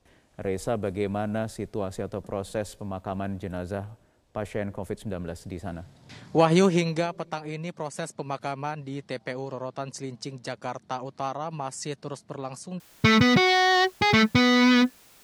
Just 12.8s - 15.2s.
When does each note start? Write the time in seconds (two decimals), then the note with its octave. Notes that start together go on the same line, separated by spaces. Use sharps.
13.05 A3
13.21 B3
13.37 F#4
14.02 G#4
14.13 A3
14.35 B3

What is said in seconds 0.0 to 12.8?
Reza, bagaimana situasi atau proses pemakaman jenazah pasien COVID-19 di sana? Wahyu hingga petang ini proses pemakaman di TPU Rorotan Cilincing Jakarta Utara masih terus berlangsung